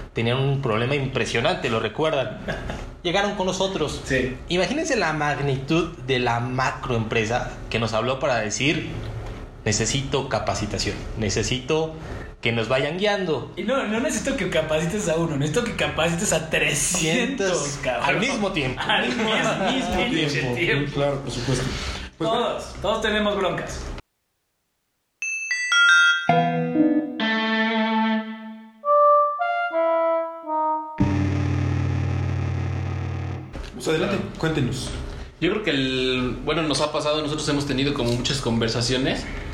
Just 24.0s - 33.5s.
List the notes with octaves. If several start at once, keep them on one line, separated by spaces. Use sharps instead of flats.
E7
B6
F6
G6
E3 B3 B4 F5
D4 D#4
A3
D5
F5
E4
D#4
F#2 C3 G3 D4